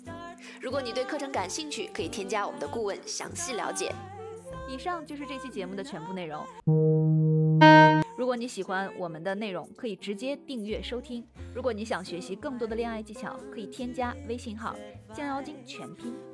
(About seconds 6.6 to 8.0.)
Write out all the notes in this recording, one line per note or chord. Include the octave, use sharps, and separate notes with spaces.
D#3
D#4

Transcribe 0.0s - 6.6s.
如果你对课程感兴趣，可以添加我们的顾问详细了解。以上就是这期节目的全部内容。